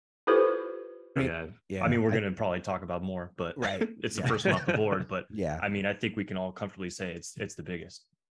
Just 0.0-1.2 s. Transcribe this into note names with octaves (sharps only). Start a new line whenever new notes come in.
E4 F4 G4 A4 B4 C5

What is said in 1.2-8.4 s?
I mean- yeah. Yeah. I mean, we're gonna probably talk about more, but Right. it's the Yeah. first one off the board. But yeah. I mean, I think we can all comfortably say it's it's the biggest.